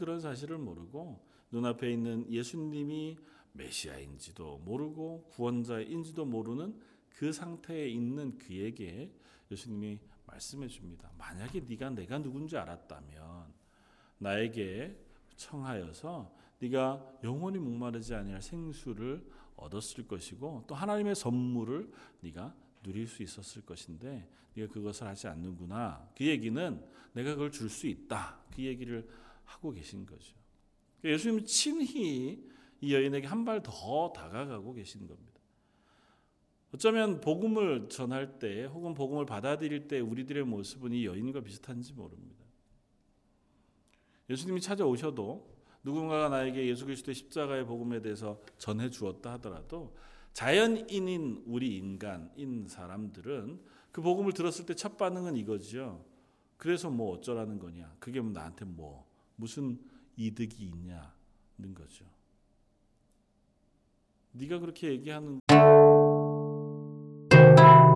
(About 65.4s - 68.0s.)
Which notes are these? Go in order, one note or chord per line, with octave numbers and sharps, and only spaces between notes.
D3 A3
C3 D#3 F#4 C5
E4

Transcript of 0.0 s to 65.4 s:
그런 사실을 모르고 눈앞에 있는 예수님이 메시아인지도 모르고 구원자인지도 모르는 그 상태에 있는 그에게 예수님이 말씀해 줍니다. 만약에 네가 내가 누군지 알았다면 나에게 청하여서 네가 영원히 목마르지 아니할 생수를 얻었을 것이고 또 하나님의 선물을 네가 누릴 수 있었을 것인데 네가 그것을 하지 않는구나. 그 얘기는 내가 그걸 줄수 있다. 그 얘기를 하고 계신 거죠. 예수님 친히 이 여인에게 한발더 다가가고 계신 겁니다. 어쩌면 복음을 전할 때 혹은 복음을 받아들일 때 우리들의 모습은 이 여인과 비슷한지 모릅니다. 예수님이 찾아오셔도 누군가가 나에게 예수 그리스도의 십자가의 복음에 대해서 전해 주었다 하더라도 자연인인 우리 인간인 사람들은 그 복음을 들었을 때첫 반응은 이거죠. 그래서 뭐 어쩌라는 거냐? 그게 뭐 나한테 뭐 무슨 이득이 있냐는 거죠. 네가 그렇게 얘기하는